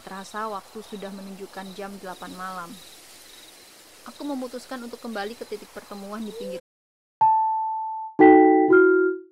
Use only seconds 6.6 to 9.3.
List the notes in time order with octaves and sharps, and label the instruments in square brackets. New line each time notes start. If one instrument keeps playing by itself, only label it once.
[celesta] A5
D#4 F#4 A4 G5 B6
E4 F#4 F6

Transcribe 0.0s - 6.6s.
terasa waktu sudah menunjukkan jam 8 malam Aku memutuskan untuk kembali ke titik pertemuan di pinggir